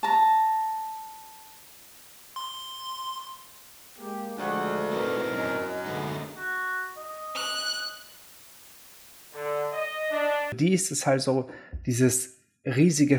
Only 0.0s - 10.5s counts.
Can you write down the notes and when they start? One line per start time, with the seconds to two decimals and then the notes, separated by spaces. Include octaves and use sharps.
0.03 A5 A#5
2.36 C6
3.98 G#3 A#3 G4
4.38 D2 D#3 F3 G#3 F#5
4.93 C4 D#4 E4 F#4 A#4 B4
5.33 F#2 D#5
5.86 D3 G#3 A3 B3 D#4
6.37 F#4
6.97 D#5
7.35 F#6
9.33 D3
9.72 D#5
10.11 D4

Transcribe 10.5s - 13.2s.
die ist es halt so dieses riesige